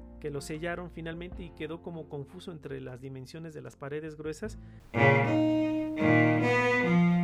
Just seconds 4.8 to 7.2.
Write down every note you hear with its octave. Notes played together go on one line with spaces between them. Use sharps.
A#2 C#3
D#4
A#2 D#3
B3
F3